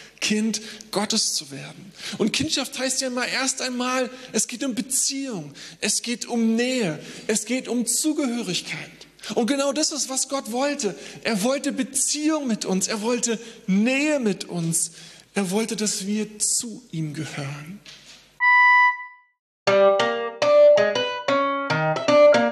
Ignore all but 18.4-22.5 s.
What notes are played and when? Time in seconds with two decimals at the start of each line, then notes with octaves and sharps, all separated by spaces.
18.42 B5
19.67 G3
20.00 A#3
20.42 D4
20.77 G#3
20.95 B4
21.28 C#4
21.70 D#3
21.96 E5
22.08 D4
22.34 A#3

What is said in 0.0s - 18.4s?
Kind Gottes zu werden. Und Kindschaft heißt ja immer erst einmal, es geht um Beziehung, es geht um Nähe, es geht um Zugehörigkeit. Und genau das ist, was Gott wollte. Er wollte Beziehung mit uns, er wollte Nähe mit uns, er wollte, dass wir zu ihm gehören.